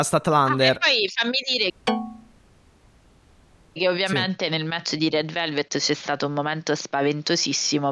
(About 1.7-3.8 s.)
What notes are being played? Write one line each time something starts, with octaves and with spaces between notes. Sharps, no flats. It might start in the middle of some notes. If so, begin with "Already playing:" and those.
A3 B3 F#5 G5 C#6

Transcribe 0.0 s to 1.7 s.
Ah, e Statlander... poi fammi dire